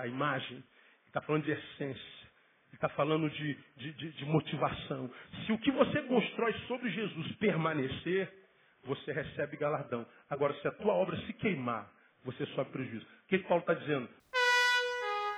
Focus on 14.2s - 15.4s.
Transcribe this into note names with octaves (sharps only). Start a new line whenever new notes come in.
B4
G#4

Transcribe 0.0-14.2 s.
a imagem. Está falando de essência. Está falando de, de, de, de motivação. Se o que você constrói sobre Jesus permanecer, você recebe galardão. Agora, se a tua obra se queimar, você sofre prejuízo. O que, que Paulo está dizendo?